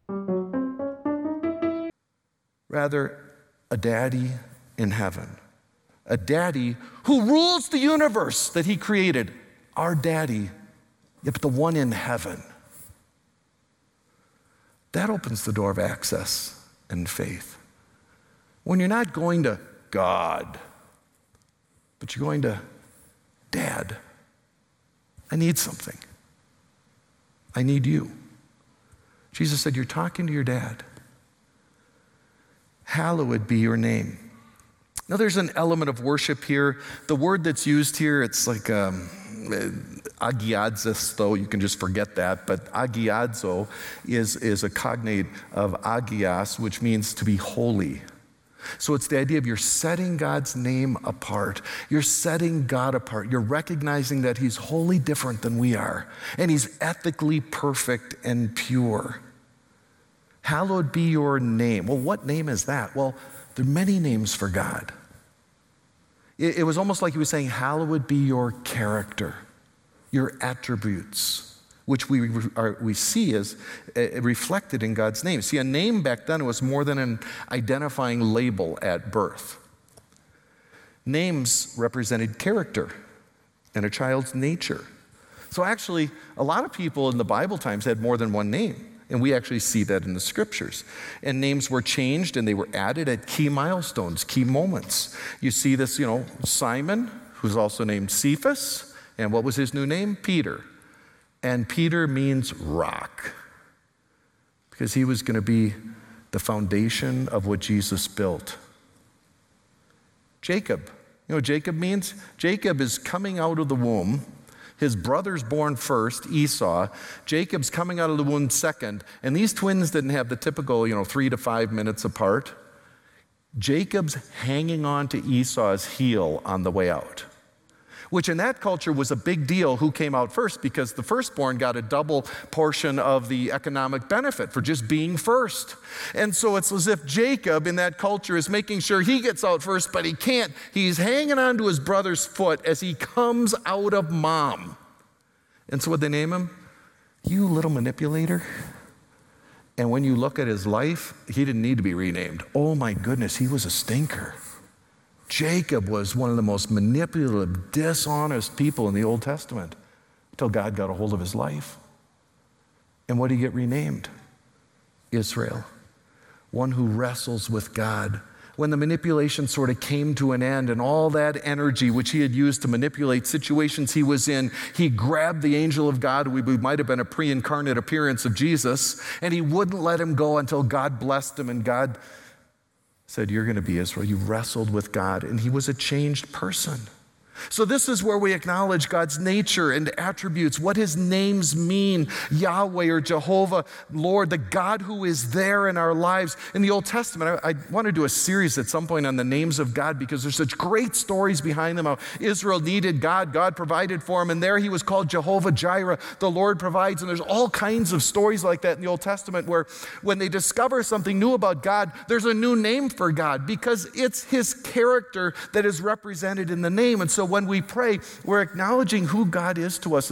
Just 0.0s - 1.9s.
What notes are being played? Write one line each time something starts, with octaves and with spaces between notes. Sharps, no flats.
G3
F#3
C4
C#4
D4
D#4
E4
E4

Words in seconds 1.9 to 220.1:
Rather, a daddy in heaven. A daddy who rules the universe that he created. Our daddy, yet the one in heaven. That opens the door of access and faith. When you're not going to God, but you're going to Dad, I need something. I need you. Jesus said, You're talking to your dad. hallowed be your name. Now, there's an element of worship here. The word that's used here, it's like um, agiadzis, though you can just forget that, but agiadzo is, is a cognate of agias, which means to be holy. So it's the idea of you're setting God's name apart. You're setting God apart. You're recognizing that He's wholly different than we are, and He's ethically perfect and pure. Hallowed be your name. Well, what name is that? Well, there are many names for God. It, it was almost like He was saying, Hallowed be your character, your attributes which we, are, we see as uh, reflected in God's name. See, a name back then was more than an identifying label at birth. Names represented character and a child's nature. So, actually, a lot of people in the Bible times had more than one name. And we actually see that in the scriptures. And names were changed and they were added at key milestones, key moments. You see this, you know, Simon, who's also named Cephas. And what was his new name? Peter. And Peter means rock because he was going to be the foundation of what Jesus built. Jacob. You know Jacob means? Jacob is coming out of the womb. His brother's born first, Esau. Jacob's coming out of the womb second. And these twins didn't have the typical, you know, three to five minutes apart. Jacob's hanging on to Esau's heel on the way out which in that culture was a big deal who came out first because the firstborn got a double portion of the economic benefit for just being first. And so it's as if Jacob in that culture is making sure he gets out first, but he can't. He's hanging on to his brother's foot as he comes out of mom. And so what they name him? You little manipulator. And when you look at his life, he didn't need to be renamed. Oh my goodness, he was a stinker. Jacob was one of the most manipulative, dishonest people in the Old Testament until God got a hold of his life. And what did he get renamed? Israel, one who wrestles with God. When the manipulation sort of came to an end and all that energy which he had used to manipulate situations he was in, he grabbed the angel of God, who might have been a pre incarnate appearance of Jesus, and he wouldn't let him go until God blessed him and God said, You're going to be Israel. You wrestled with God, and he was a changed person. So, this is where we acknowledge God's nature and attributes, what his names mean Yahweh or Jehovah, Lord, the God who is there in our lives. In the Old Testament, I, I want to do a series at some point on the names of God because there's such great stories behind them how Israel needed God, God provided for him, and there he was called Jehovah Jireh, the Lord provides. And there's all kinds of stories like that in the Old Testament where when they discover something new about God, there's a new name for God because it's his character that is represented in the name. And so when we pray, we're acknowledging who God is to us.